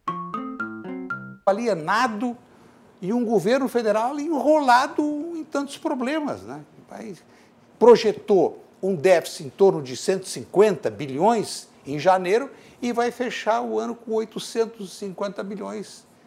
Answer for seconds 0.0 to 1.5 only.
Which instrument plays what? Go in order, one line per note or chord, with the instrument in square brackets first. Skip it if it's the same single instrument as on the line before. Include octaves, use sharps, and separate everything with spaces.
[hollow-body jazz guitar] F3 [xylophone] C#6
[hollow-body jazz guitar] A3 C4 [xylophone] D#6
[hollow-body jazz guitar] A2 [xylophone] F6
[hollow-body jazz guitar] F#3 C4
[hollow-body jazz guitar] C2 [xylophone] F6